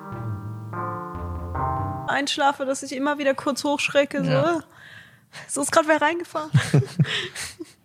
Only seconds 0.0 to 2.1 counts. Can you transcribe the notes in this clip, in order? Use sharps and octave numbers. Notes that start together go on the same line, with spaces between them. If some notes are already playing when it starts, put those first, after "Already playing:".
Already playing: D#3 G3
A#2
A2
G2
A2
D3 F3
F2
F2
F2 C3 D#3
G2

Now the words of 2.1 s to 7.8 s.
einschlafe, dass ich immer wieder kurz hochschrecke, so, Ja. äh, so ist gerade wer reingefahren.